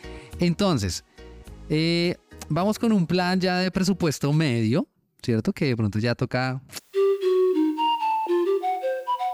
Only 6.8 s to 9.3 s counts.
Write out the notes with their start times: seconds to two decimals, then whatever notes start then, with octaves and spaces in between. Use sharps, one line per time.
6.94 G4
7.22 F#4
7.54 D#4
7.77 A#5
8.00 A5
8.28 F4
8.46 G4
8.62 F#5
8.82 C5
9.07 B5
9.19 F#5